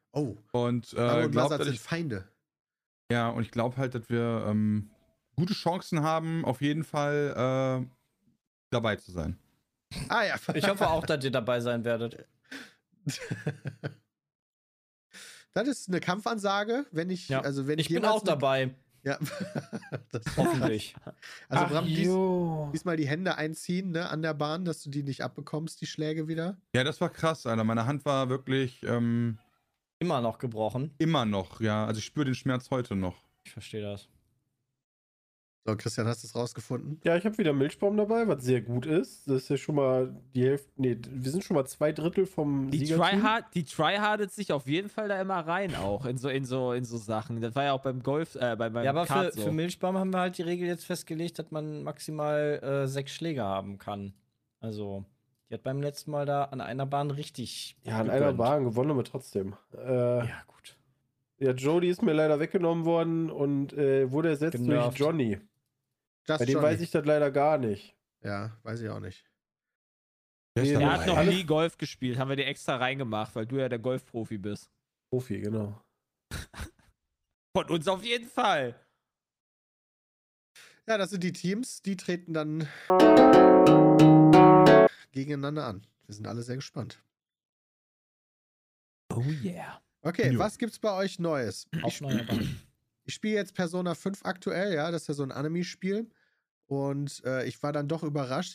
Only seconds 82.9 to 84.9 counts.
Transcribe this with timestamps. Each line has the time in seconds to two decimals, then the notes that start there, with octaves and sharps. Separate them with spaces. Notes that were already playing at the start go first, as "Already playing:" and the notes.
Already playing: F#3
83.00 A3 D#4
83.17 C4
83.33 F#3
83.66 D#3
83.99 D#3
84.33 F#3
84.66 A3 C#4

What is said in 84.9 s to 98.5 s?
gegeneinander an. Wir sind alle sehr gespannt. Oh yeah. Okay, Jo. was gibt's bei euch Neues? Bahn. Ich spiele jetzt Persona 5 aktuell, ja, das ist ja so ein Anime-Spiel. Und äh, ich war dann doch überrascht.